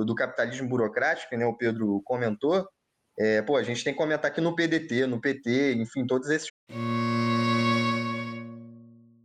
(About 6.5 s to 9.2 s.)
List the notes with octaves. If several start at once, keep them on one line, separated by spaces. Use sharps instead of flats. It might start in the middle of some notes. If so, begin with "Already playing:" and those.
A#2 C#5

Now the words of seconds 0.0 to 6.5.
do, capitalismo burocrático, né, o Pedro comentou. É, pô, a gente tem que comentar que no PDT, no PT, enfim, todos esses